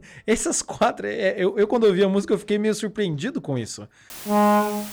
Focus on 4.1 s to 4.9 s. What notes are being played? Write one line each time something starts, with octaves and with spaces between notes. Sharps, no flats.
G#3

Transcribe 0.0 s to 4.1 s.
Essas quatro. é- eu, eu, quando ouvi a música, eu fiquei meio surpreendido com isso.